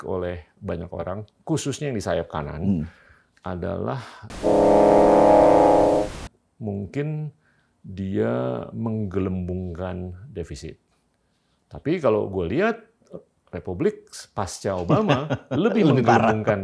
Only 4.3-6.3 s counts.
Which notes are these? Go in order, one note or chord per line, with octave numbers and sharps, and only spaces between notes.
G#2 C#3 E3 G#3 D4